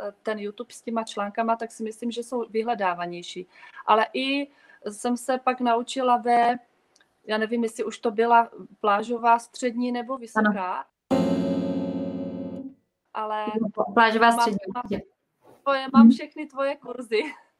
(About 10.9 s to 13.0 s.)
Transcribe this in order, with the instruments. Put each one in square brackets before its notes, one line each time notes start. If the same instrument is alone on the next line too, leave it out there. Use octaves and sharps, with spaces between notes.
[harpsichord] F#2 A2 F3 [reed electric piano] C4 C#4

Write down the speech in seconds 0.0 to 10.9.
ten YouTube s těma článkama, tak si myslím, že jsou vyhledávanější. Ale i jsem se pak naučila ve, já nevím, jestli už to byla plážová střední nebo vysoká, ano.